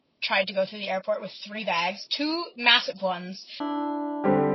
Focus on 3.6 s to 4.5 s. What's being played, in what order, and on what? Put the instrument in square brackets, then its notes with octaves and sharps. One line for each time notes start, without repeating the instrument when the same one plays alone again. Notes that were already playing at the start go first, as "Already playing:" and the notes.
Already playing: [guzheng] D4 E4
[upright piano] D3 G3 C4 G4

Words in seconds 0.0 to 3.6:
tried to go through the airport with three bags, two massive ones